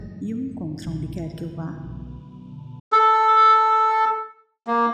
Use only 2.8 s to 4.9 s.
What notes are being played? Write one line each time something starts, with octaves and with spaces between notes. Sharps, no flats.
A4
A#3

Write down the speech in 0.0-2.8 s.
e eu encontro onde quer que eu vá.